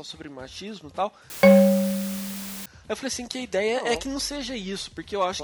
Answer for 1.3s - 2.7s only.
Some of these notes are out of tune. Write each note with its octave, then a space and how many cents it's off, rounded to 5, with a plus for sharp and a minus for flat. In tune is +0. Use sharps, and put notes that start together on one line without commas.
G3 +0 C#5 -10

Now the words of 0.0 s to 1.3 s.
sobre machismo e tal.